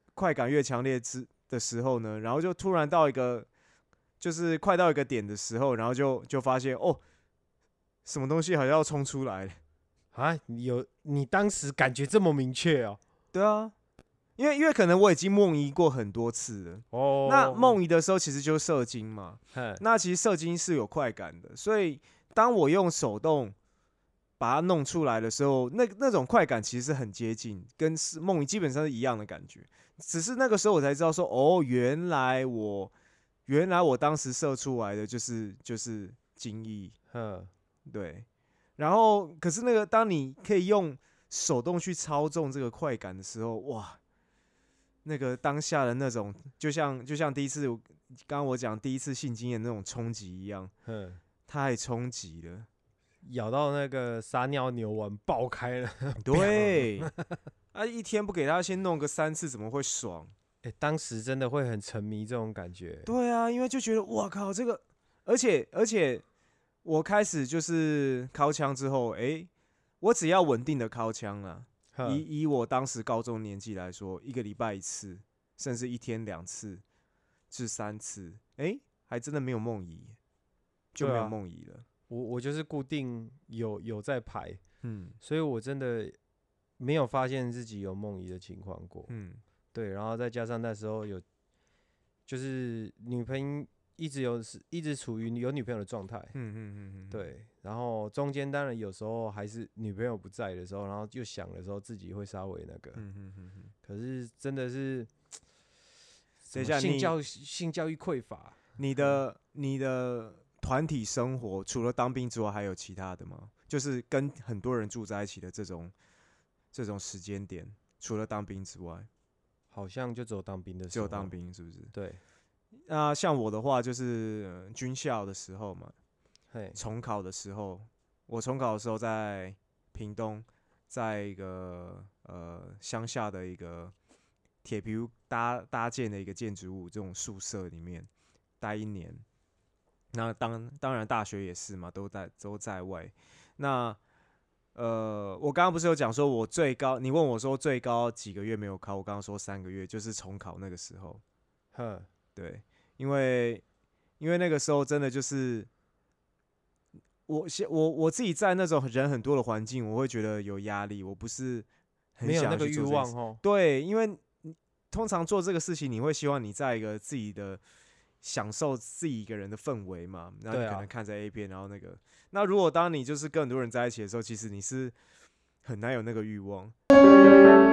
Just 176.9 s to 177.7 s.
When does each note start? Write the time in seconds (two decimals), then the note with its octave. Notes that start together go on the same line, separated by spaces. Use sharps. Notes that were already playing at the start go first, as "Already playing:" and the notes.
Already playing: C#4 C#5
177.04 G3
177.24 G3
177.44 A3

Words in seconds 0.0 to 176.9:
快感越强烈之的时候呢，然后就突然到一个就是快到一个点的时候，然后就就发现哦，什么东西好像要冲出来？了啊？有你当时感觉这么明确哦？对啊。因为因为可能我已经梦遗过很多次了。哦，那梦遗的时候其实就是射精嘛，那其实射精是有快感的，所以当我用手动把它弄出来的时候，那那种快感其实是很接近，跟是梦遗基本上是一样的感觉，只是那个时候我才知道说，哦，原来我原来我当时射出来的就是就是精液，嗯，对，然后可是那个当你可以用手动去操纵这个快感的时候，哇！那个当下的那种，就像就像第一次，刚刚我讲第一次性经验那种冲击一样，嗯，太冲击了，咬到那个撒尿牛丸爆开了，对，啊，一天不给他先弄个三次，怎么会爽？哎，当时真的会很沉迷这种感觉，对啊，因为就觉得哇靠，这个，而且而且我开始就是靠枪之后，哎，我只要稳定的靠枪了。以以我当时高中年纪来说，一个礼拜一次，甚至一天两次，至三次，哎，还真的没有梦遗，就没有梦遗了。我我就是固定有有在排，嗯，所以我真的没有发现自己有梦遗的情况过，嗯，对，然后再加上那时候有，就是女朋友。一直有是一直处于有女朋友的状态，嗯嗯嗯嗯，对。然后中间当然有时候还是女朋友不在的时候，然后就想的时候自己会稍微那个，嗯嗯嗯嗯。可是真的是，等一下，性教性教育匮乏。你的你的团体生活除了当兵之外，还有其他的吗？就是跟很多人住在一起的这种这种时间点，除了当兵之外，好像就只有当兵的时候，只有当兵是不是？对。那像我的话，就是军校的时候嘛，重考的时候，我重考的时候在屏东，在一个呃乡下的一个铁皮屋搭搭建的一个建筑物这种宿舍里面待一年。那当当然大学也是嘛，都在都在外。那呃，我刚刚不是有讲说我最高，你问我说最高几个月没有考，我刚刚说三个月，就是重考那个时候，呵。对，因为因为那个时候真的就是我我我自己在那种人很多的环境，我会觉得有压力，我不是很想那个欲望哦。对，因为通常做这个事情，你会希望你在一个自己的 享受自己一个人的氛围嘛，然后你可能看着 A 片，然后那个 那如果当你就是跟很多人在一起的时候，其实你是很难有那个欲望。